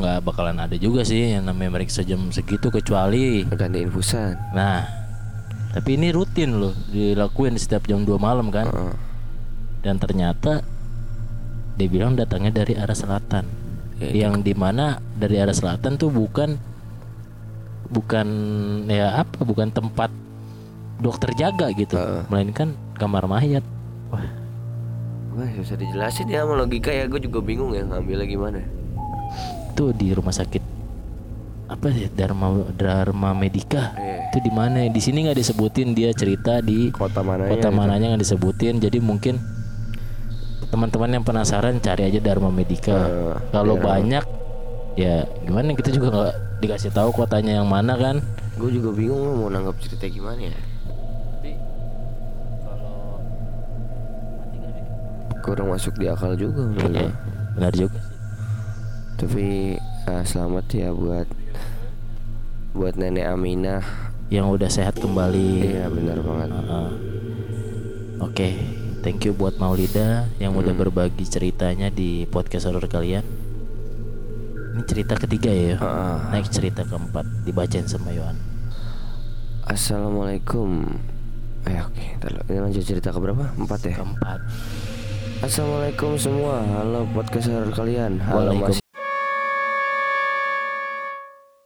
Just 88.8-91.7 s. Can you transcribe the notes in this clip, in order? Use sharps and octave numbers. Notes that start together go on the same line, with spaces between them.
C#5 D5